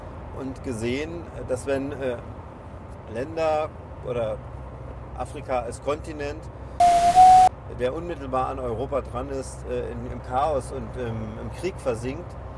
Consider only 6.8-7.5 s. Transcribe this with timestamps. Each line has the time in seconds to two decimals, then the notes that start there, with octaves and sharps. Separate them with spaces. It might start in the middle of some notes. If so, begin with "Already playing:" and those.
Already playing: F5
7.14 F#5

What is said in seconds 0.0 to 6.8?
und gesehen, dass wenn äh, Länder oder Afrika als Kontinent,